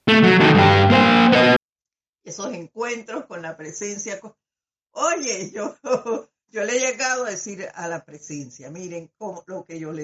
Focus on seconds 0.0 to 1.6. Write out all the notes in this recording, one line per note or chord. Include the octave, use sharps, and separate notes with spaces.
A3
F#3
D#3 A4
G2 G4
A#3 C5
B3 D#5